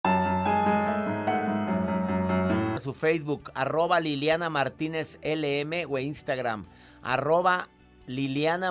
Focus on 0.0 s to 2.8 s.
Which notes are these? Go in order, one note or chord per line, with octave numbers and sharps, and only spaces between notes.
F#2 A5
F#2
G#3 G#5
G#3
A3 E5
G#2
A3 F#5
G#2
F#2
F#2
F#2
F#2
A2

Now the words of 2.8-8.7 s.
a su Facebook, arroba Liliana Martínez LM o Instagram, arroba Liliana